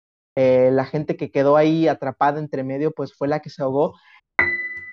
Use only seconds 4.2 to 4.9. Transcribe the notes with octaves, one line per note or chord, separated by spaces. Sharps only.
B6